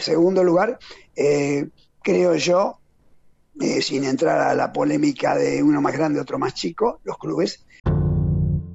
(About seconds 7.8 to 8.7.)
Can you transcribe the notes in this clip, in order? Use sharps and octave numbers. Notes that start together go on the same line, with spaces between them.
G#1 F2 D3